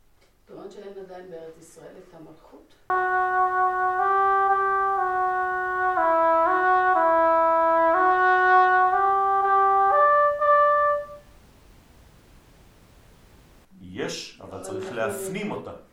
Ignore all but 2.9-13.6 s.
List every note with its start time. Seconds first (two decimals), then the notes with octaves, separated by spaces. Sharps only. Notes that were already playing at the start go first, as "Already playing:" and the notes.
Already playing: F#4
3.99 G4
4.50 G4
4.98 F#4
5.98 E4
6.47 F#4
6.96 E4
7.95 F#4
8.93 G4
9.43 G4
9.92 D5
10.41 D5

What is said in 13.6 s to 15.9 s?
יש, אבל צריך להפנים אותה.